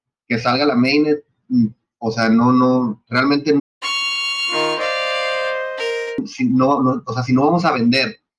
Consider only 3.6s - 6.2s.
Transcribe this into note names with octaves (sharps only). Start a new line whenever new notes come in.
C#6 F6
D#3 F4
C5 D5 D#5 F5
A#4